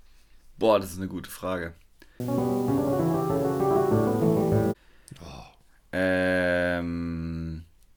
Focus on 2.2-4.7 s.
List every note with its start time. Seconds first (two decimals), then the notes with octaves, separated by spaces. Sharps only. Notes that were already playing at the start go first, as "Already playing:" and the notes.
Already playing: B2
2.28 C#4
2.38 G3 B3
2.68 C#3 C#4
2.78 D4
2.87 C#4
2.93 F#4
2.99 E3 E4
3.14 G4
3.30 C#3 A4
3.45 F#4
3.60 G3 G4
3.71 E4
3.76 F#4
3.91 A2 D4
4.07 B3
4.21 E3 A3
4.37 G3
4.52 A2 G3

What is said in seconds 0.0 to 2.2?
Boah, das ist eine gute Frage.